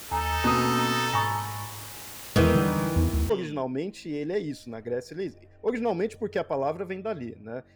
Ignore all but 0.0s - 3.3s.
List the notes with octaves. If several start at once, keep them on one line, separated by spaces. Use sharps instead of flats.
D#2 D#4 A4 G#5 A#5
B2 A#3 C4 C#4 D#6
A#5
G#2 G#5 A#5 B5 C#6 A6
E2 D#3 E3 G#3
D3 G3
E2
D2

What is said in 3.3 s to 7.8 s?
originalmente, ele é isso. Na Grécia, ele é Originalmente, porque a palavra vem dali, né?